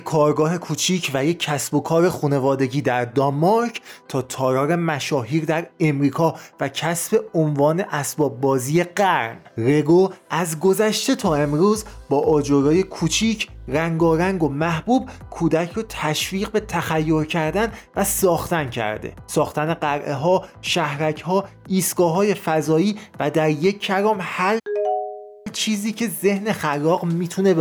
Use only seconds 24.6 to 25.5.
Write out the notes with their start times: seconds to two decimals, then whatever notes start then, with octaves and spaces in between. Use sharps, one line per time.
24.66 G#4
24.76 D#5
24.85 F#5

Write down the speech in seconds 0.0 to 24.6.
کارگاه کوچیک و یک کسب و کار خانوادگی در دانمارک تا تارار مشاهیر در امریکا و کسب عنوان اسباب بازی قرن. رگو از گذشته تا امروز با آجرای کوچیک رنگارنگ و محبوب کودک رو تشویق به تخیل کردن و ساختن کرده. ساختن قرعه ها شهرک ها ایستگاه های فضایی و در یک کرام هر